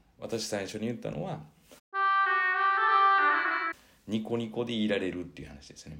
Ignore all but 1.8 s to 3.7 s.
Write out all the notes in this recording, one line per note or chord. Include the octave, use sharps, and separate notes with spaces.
G4
F#4
G4
A4
G4
D4
F#4
E4
F#4
E4